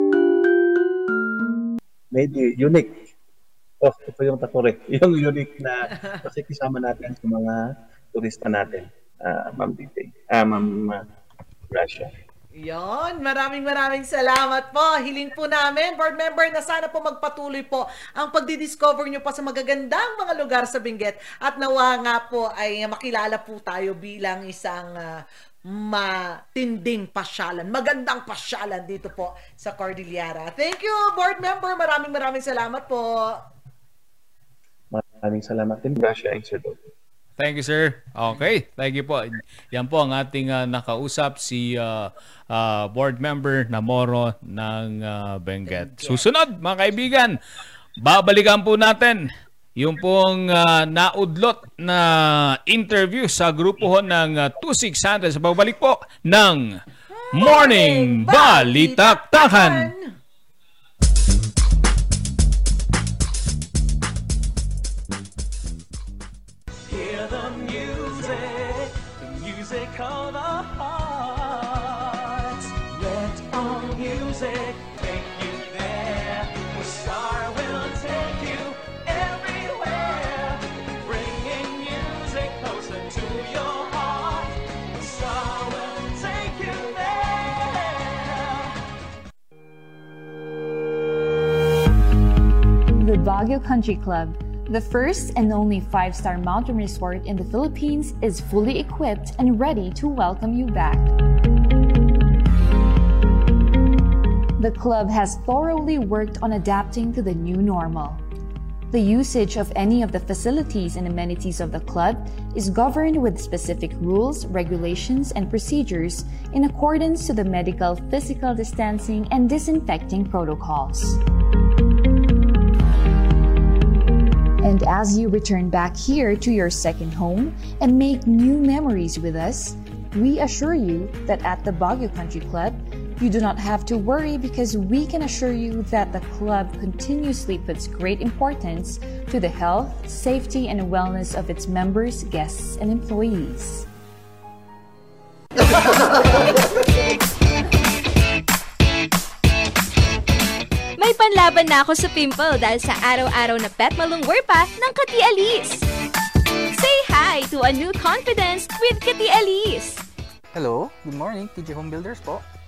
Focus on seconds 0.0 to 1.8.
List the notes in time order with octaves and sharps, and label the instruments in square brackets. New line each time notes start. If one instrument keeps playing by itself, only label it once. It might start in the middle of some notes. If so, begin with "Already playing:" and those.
Already playing: [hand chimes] D4 G4
F4 F#6
F4 G6
F#4 F#6
A3 F6
A#3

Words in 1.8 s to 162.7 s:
maybe unique Oh, ito yung takore. Yung unique na kasi kasama natin sa mga turista natin. Uh, Ma'am Dite. Ah, uh, Ma'am uh, Russia. Yon, maraming maraming salamat po. Hiling po namin, board member, na sana po magpatuloy po ang pagdi-discover nyo pa sa magagandang mga lugar sa Benguet at nawa nga po ay makilala po tayo bilang isang uh, matinding pasyalan, magandang pasyalan dito po sa Cordillera. Thank you, board member. Maraming maraming salamat po. Maraming salamat din. Gracia Sir Thank you, sir. Okay, thank you po. Yan po ang ating uh, nakausap, si uh, uh, board member na Moro ng uh, Benguet. Susunod, mga kaibigan, babalikan po natin yung pong uh, naudlot na interview sa grupo ho ng uh, 2600 sa pagbalik po ng Morning Balitaktakan. Baguio Country Club, the first and only five star mountain resort in the Philippines, is fully equipped and ready to welcome you back. The club has thoroughly worked on adapting to the new normal. The usage of any of the facilities and amenities of the club is governed with specific rules, regulations, and procedures in accordance to the medical physical distancing and disinfecting protocols. And as you return back here to your second home and make new memories with us, we assure you that at the Baguio Country Club, you do not have to worry because we can assure you that the club continuously puts great importance to the health, safety, and wellness of its members, guests, and employees. Panlaban na ako sa pimple dahil sa araw-araw na pet malungwer pa ng Kati Alice. Say hi to a new confidence with Kati Alice. Hello, good morning, TJ Home Builders po.